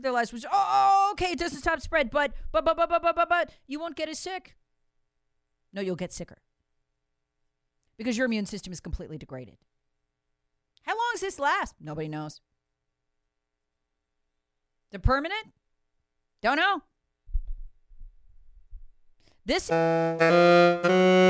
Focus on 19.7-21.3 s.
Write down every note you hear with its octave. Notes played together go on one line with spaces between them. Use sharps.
E3
E3
F3
F3
F#3